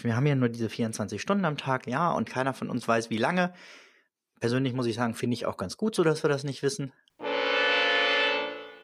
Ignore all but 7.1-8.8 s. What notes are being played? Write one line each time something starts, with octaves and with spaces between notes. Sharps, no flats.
A#2 F3 C#4 D4 A4 B4